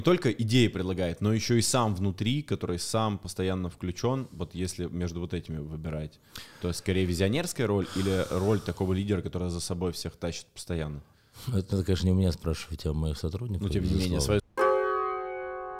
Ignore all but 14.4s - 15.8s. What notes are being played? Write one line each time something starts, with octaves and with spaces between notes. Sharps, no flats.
F#4 G#4 C5